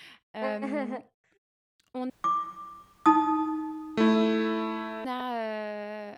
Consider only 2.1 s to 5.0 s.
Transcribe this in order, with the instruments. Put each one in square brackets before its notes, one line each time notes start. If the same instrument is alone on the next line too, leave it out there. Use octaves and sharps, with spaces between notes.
[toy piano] D6
D#4 A5 D#6
[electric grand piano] A3 E4